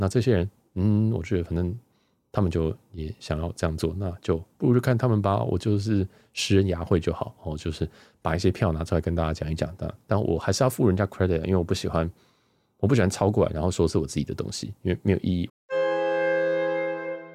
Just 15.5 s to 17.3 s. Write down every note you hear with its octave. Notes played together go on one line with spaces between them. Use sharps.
E3 G#4 C5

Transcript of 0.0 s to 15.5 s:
那这些人，嗯，我觉得反正他们就也想要这样做，那就不如就看他们吧。我就是拾人牙慧就好，我，就是把一些票拿出来跟大家讲一讲。但但我还是要付人家 credit，因为我不喜欢，我不喜欢抄过来，然后说是我自己的东西，因为没有意义。